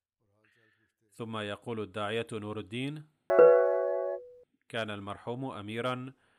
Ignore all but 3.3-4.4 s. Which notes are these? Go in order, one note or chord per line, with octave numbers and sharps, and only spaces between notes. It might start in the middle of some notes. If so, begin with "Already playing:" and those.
Already playing: F#4 C#5 E5 G#5
B4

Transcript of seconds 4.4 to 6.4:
كان المرحوم أميرا